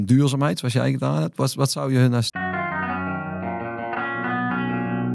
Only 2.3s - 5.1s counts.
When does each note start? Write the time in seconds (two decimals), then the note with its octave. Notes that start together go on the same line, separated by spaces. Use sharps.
2.35 F#2 F#4
2.53 D#3 F4
2.71 F#2 D#4
2.83 B3
2.89 F#2 C#4
3.07 D#3
3.25 F#2
3.43 A#2
3.61 A#2
3.78 A#2
3.93 B3
3.97 A#2 C#4
4.15 B1
4.24 B3
4.33 B1
4.50 B1 C#4
4.69 A#2
4.86 B1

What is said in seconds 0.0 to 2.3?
duurzaamheid, zoals jij gedaan hebt, wat, wat zou je hun als